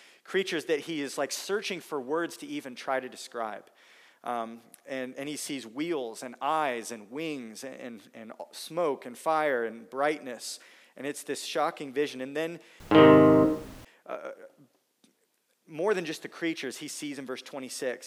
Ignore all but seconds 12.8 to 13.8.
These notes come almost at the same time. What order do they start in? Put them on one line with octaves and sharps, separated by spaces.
G#2 D#3 C3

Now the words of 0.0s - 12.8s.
creatures that he is like searching for words to even try to describe. Um, and, and he sees wheels and eyes and wings and, and, smoke and fire and brightness. And it's this shocking vision. And then